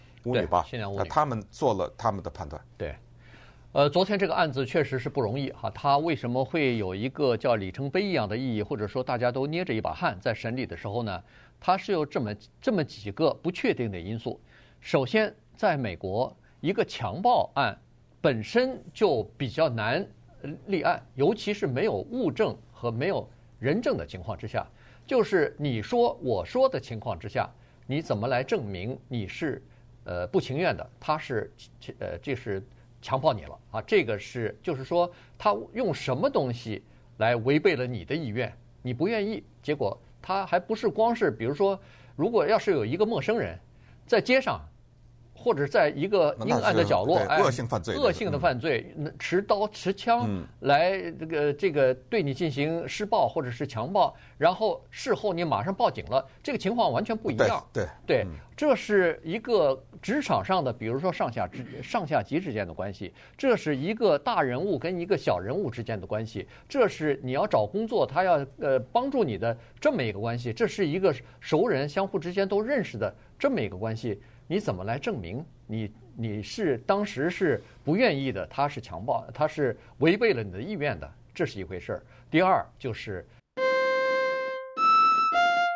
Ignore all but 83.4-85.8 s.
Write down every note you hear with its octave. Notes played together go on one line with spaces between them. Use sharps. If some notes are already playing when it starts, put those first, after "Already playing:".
C5
E6
F5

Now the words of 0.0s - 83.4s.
五女吧，七男五女，他们做了他们的判断。对，呃，昨天这个案子确实是不容易哈。他为什么会有一个叫里程碑一样的意义，或者说大家都捏着一把汗在审理的时候呢？它是有这么这么几个不确定的因素。首先，在美国，一个强暴案。本身就比较难立案，尤其是没有物证和没有人证的情况之下，就是你说我说的情况之下，你怎么来证明你是呃不情愿的？他是呃这是强迫你了啊？这个是就是说他用什么东西来违背了你的意愿？你不愿意，结果他还不是光是比如说，如果要是有一个陌生人在街上。或者在一个阴暗的角落，哎，恶性犯罪，恶性的犯罪，持刀持枪来这个这个对你进行施暴或者是强暴，然后事后你马上报警了，这个情况完全不一样。对对，这是一个职场上的，比如说上下之上下级之间的关系，这是一个大人物跟一个小人物之间的关系，这是你要找工作，他要呃帮助你的这么一个关系，这是一个熟人相互之间都认识的这么一个关系。你怎么来证明你你是当时是不愿意的？他是强暴，他是违背了你的意愿的，这是一回事儿。第二就是